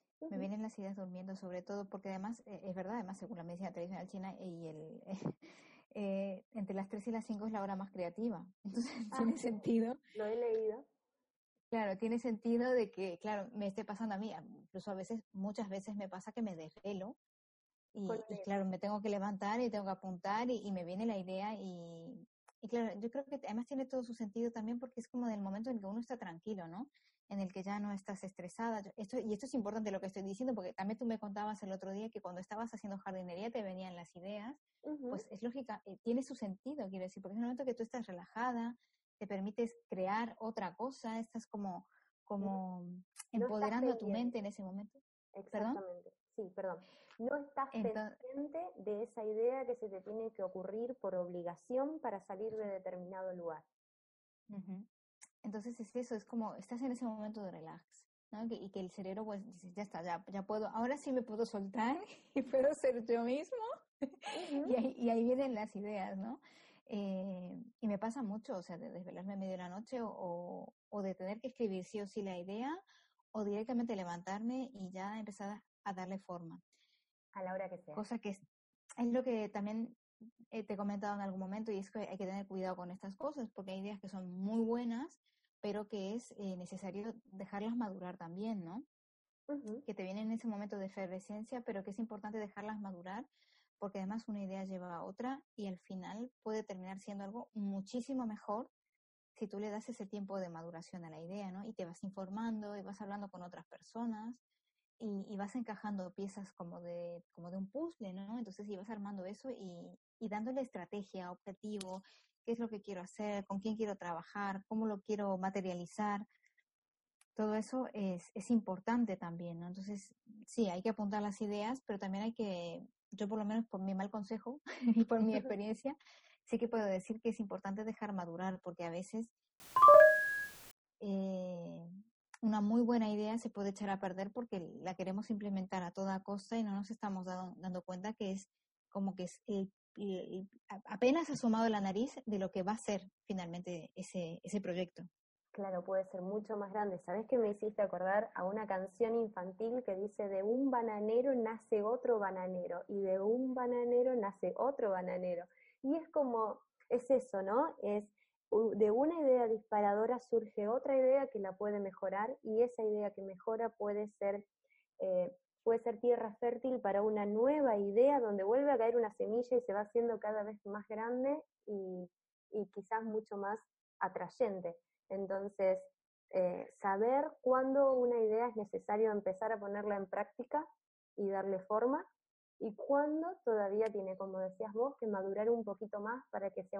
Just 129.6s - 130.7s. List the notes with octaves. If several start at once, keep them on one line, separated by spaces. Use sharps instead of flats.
C6
D6
D5
D#5
G#6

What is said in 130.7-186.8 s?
eh, una muy buena idea se puede echar a perder porque la queremos implementar a toda costa y no nos estamos dando, cuenta que es como que es apenas asomado la nariz de lo que va a ser finalmente ese, ese proyecto. Claro, puede ser mucho más grande. ¿Sabes qué me hiciste acordar a una canción infantil que dice de un bananero nace otro bananero y de un bananero nace otro bananero? Y es como, es eso, ¿no? Es de una idea disparadora surge otra idea que la puede mejorar y esa idea que mejora puede ser, eh, puede ser tierra fértil para una nueva idea donde vuelve a caer una semilla y se va haciendo cada vez más grande y, quizás mucho más atrayente. Entonces, eh, saber cuándo una idea es necesario empezar a ponerla en práctica y darle forma y cuándo todavía tiene, como decías vos, que madurar un poquito más para que sea